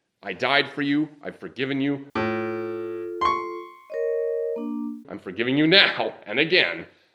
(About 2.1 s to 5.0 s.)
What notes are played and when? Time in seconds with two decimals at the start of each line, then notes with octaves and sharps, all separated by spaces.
2.15 A2 F4 A4
3.21 C6 C#6
3.90 A#4 C#5 D#5
4.56 A#3 D4